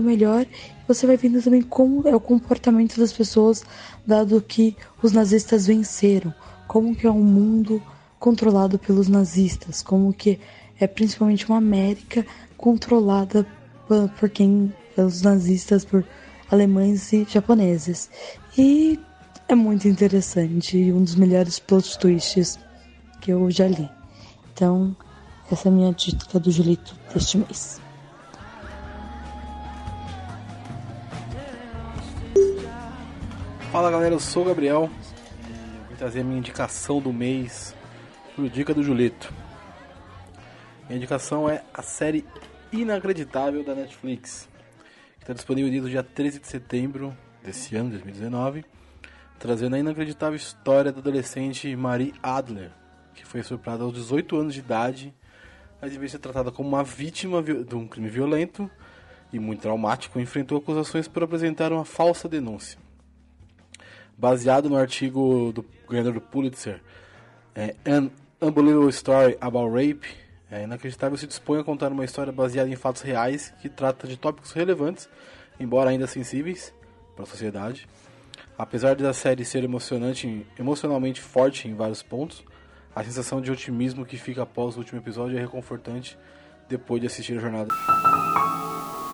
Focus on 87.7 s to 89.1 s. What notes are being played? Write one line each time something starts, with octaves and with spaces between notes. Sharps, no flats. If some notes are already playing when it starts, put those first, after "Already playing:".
Already playing: E6
E6
E6
D#6
C#6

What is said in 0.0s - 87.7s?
melhor você vai vendo também como é o comportamento das pessoas, dado que os nazistas venceram, como que é um mundo controlado pelos nazistas, como que é principalmente uma América controlada por quem pelos nazistas, por alemães e japoneses. E é muito interessante e um dos melhores plot twists que eu já li. Então, essa é a minha dica do Julito deste mês. Fala galera, eu sou o Gabriel e vim trazer a minha indicação do mês pro Dica do Julito. Minha indicação é a série Inacreditável da Netflix, que está disponível desde o dia 13 de setembro desse ano, 2019, trazendo a inacreditável história da adolescente Marie Adler, que foi estuprada aos 18 anos de idade, mas em vez de ser tratada como uma vítima de um crime violento e muito traumático, enfrentou acusações por apresentar uma falsa denúncia baseado no artigo do ganhador do Pulitzer, é, An Unbelievable Story About Rape, é inacreditável se dispõe a contar uma história baseada em fatos reais que trata de tópicos relevantes, embora ainda sensíveis para a sociedade. Apesar da série ser emocionante, emocionalmente forte em vários pontos, a sensação de otimismo que fica após o último episódio é reconfortante depois de assistir a jornada